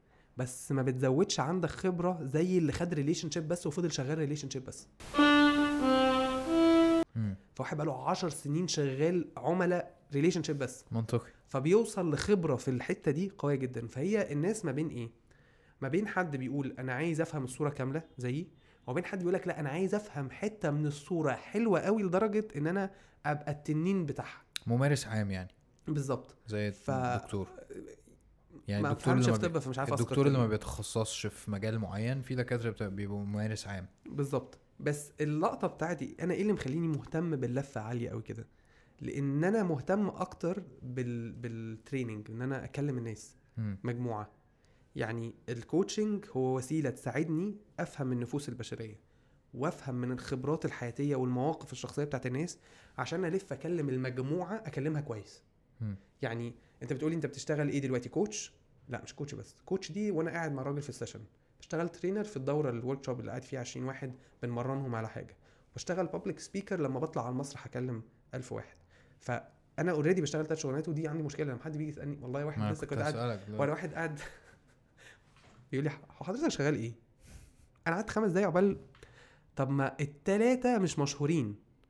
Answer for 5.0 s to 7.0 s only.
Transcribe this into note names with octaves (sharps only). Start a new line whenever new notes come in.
D4
C4
E4